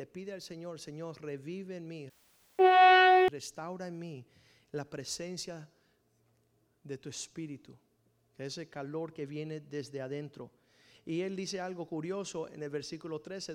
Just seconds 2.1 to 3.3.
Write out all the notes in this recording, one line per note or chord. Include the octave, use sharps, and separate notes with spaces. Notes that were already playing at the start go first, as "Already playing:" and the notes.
F#4